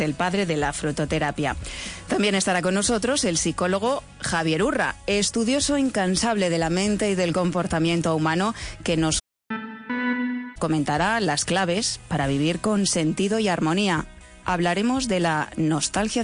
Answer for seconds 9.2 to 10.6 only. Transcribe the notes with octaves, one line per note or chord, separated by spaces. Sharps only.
A3
B3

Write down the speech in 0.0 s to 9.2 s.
el padre de la frutoterapia. También estará con nosotros el psicólogo Javier Urra, estudioso incansable de la mente y del comportamiento humano, que nos